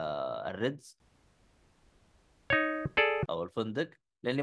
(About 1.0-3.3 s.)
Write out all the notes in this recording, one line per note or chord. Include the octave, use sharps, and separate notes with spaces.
D#4 C#5
G#4 A4 D5